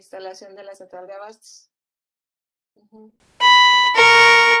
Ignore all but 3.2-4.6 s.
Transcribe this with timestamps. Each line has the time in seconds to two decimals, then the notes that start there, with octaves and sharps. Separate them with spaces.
3.41 B5
3.95 A#4 C#6